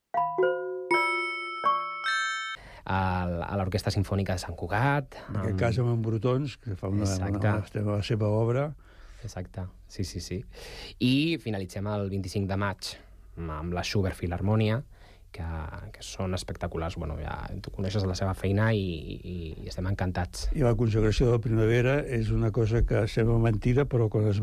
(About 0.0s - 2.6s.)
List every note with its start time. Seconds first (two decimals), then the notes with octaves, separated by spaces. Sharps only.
0.14 F5 B5
0.38 F#4 C5
0.91 F4 D5 E6 C#7
1.64 D5 C#6
2.04 E6 G6 A6